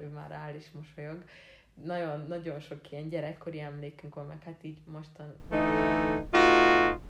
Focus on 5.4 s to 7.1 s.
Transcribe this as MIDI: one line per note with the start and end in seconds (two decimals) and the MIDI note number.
5.52 6.18 50
5.52 6.18 52
5.52 6.18 57
5.52 6.18 63
6.33 6.91 47
6.33 6.91 57
6.33 6.91 63
6.33 6.91 65
6.33 6.91 66